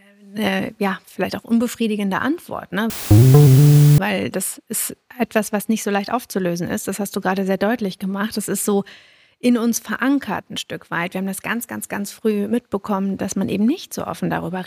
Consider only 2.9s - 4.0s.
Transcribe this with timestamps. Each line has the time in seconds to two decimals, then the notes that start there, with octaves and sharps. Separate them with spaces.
3.11 G#2
3.18 A#2
3.22 C3
3.34 D3
3.47 C3
3.58 D3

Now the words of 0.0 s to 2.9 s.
eine, ja, vielleicht auch unbefriedigende Antwort, ne?